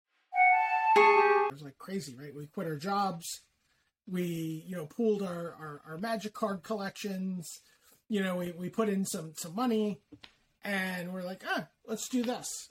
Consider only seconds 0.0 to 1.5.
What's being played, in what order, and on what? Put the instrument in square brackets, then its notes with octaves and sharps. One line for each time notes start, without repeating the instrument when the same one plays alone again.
[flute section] F#5 G5
A5
[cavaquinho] G#4 C#6
[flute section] G4